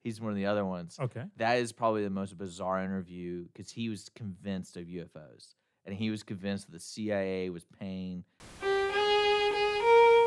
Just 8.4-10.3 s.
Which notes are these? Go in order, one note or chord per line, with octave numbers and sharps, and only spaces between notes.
G4
G#4
G#4
A#4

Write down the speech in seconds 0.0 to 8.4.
He's one of the other ones. Okay. That is probably the most bizarre interview because he was convinced of UFOs and he was convinced that the CIA was paying